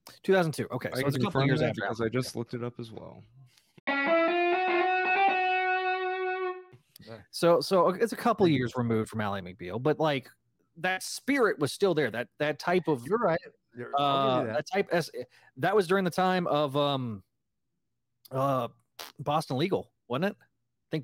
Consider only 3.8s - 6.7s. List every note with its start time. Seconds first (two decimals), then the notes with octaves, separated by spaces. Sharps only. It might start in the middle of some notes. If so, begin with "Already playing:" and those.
3.89 C#4
4.08 E4
4.28 F4
4.53 F#4
4.69 F4
4.79 F#4
5.05 F#4
5.16 G4
5.29 F#4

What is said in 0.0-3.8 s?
2002. Okay, so can it's a couple years after. because I just looked it up as well.